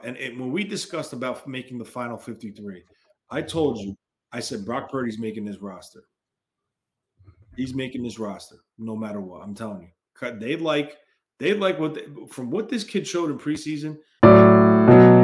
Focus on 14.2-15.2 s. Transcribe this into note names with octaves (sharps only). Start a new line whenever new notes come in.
A2 F#3 D5
B2 F#3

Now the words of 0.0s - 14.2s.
And, and when we discussed about making the final 53, I told you, I said Brock Purdy's making this roster. He's making this roster no matter what. I'm telling you. They like they like what they, from what this kid showed in preseason.